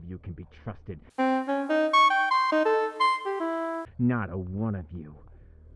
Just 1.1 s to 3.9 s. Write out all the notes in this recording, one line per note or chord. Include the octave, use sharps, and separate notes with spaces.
C4
C#4
D#4
C#6
G5
C6
D#4
A4
C6
G4
E4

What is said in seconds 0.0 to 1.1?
you can be trusted.